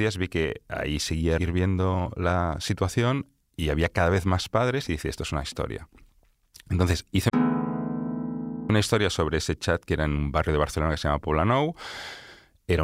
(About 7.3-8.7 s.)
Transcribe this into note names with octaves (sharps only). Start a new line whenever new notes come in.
D2 E3 B3 D#4 G#4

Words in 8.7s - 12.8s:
una historia sobre ese chat que era en un barrio de Barcelona que se llama Poblenou. Era